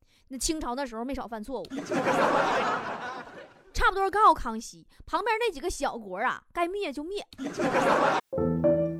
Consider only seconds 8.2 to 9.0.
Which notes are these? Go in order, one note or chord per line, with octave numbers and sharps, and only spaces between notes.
C5
E2 A4
E3 D5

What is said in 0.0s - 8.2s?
那清朝那时候没少犯错误，差不多告诉康熙，旁边那几个小国啊，该灭就灭，